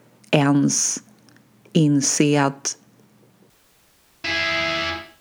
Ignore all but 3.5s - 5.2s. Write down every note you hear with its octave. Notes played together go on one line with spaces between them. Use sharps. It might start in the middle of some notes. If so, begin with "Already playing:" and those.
E4 G#4